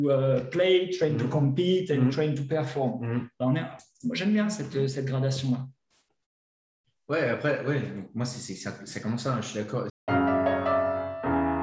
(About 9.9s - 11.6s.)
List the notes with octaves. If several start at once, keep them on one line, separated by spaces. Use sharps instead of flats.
G#1 F#2 C#3 D#5 F5
D5 E5
C#5 D#5
D5 E5
E2 C#3 E3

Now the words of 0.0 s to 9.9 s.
to uh, play, trying to mm-hmm. compete and mm-hmm. trying to perform. Ben, moi, j'aime bien cette, cette gradation-là. Ouais, après, ouais, moi, c'est, ça, ça commence ça, hein, je suis d'accord.